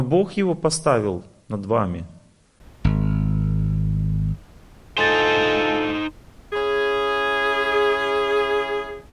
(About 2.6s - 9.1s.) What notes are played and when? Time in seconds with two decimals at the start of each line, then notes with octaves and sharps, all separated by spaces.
2.84 G#1
4.98 D2 D#4 F4 A4 C5 G#5 A6
6.53 C#4 E4 G#4